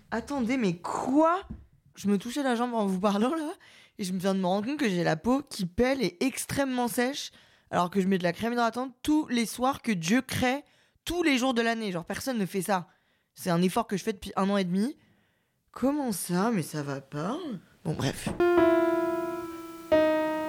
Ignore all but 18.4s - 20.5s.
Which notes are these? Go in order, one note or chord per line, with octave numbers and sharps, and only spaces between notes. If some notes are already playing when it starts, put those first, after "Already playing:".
Already playing: F4
E4
D#4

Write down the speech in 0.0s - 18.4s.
Attendez, mais quoi? Je me touchais la jambe en vous parlant là et je me viens de me rendre compte que j'ai la peau qui pèle et extrêmement sèche alors que je mets de la crème hydratante tous les soirs que Dieu crée tous les jours de l'année. Genre, personne ne fait ça. C'est un effort que je fais depuis un an et demi. Comment ça? Mais ça va pas Bon, bref.